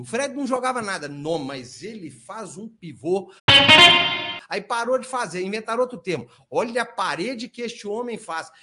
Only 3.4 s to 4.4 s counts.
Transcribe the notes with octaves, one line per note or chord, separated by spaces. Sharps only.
C#4
D#4
F4